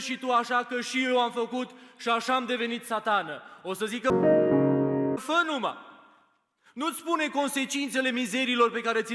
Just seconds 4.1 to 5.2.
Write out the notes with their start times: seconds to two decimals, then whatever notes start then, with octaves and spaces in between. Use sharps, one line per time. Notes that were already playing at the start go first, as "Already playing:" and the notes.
Already playing: C#3 F#3 A#3
4.23 D#4
4.51 C#3